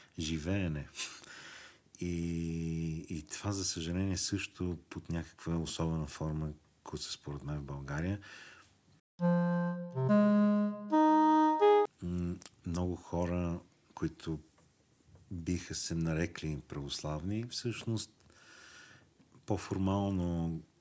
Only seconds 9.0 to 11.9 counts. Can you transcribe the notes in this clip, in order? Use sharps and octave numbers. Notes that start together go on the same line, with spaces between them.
F3
C3
G#3
D#4
G#4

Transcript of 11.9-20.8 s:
Много хора, които биха се нарекли православни, всъщност по-формално